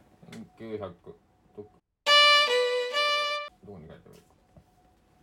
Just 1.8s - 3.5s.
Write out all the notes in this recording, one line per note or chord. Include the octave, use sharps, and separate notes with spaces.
D5
B4
D5